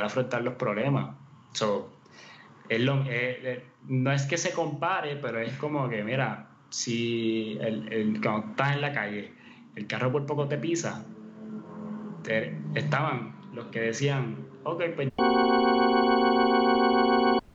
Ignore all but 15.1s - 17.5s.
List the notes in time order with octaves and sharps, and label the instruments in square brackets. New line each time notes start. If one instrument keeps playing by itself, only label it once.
[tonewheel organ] A#3 C4 F#4 G4 F#5 C#6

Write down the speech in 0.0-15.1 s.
afrontar los problemas. So, no es que se compare, pero es como que, mira, si el, cuando estás en la calle, el carro por poco te pisa, estaban los que decían, ok, pues